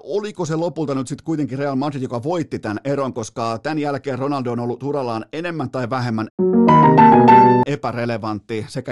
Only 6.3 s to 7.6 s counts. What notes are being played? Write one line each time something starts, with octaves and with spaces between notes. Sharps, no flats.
F#3
A#3
D#3 B5
C3 A#5
A#3 A5
B2 G#5
G3 A5
B2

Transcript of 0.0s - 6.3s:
oliko se lopulta nyt sitten kuitenkin Real Madrid, joka voitti tämän eron, koska tämän jälkeen Ronaldo on ollut urallaan enemmän tai vähemmän